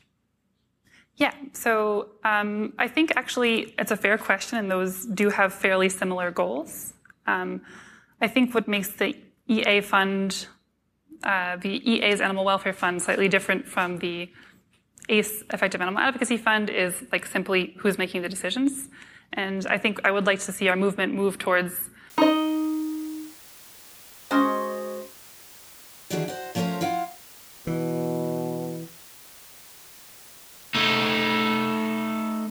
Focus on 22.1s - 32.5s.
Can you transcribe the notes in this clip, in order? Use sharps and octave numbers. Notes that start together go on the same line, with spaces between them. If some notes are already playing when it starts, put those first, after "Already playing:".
D#4 D#5
G#3 C#4 F#4 C5 D#5
D#3 E3 G3 D4 F#4 G#4
F#4 C5
F3 A3 C#4 A#4 C5 C#5
E4 F4 F5 F#5
B2 E3
A3 D#4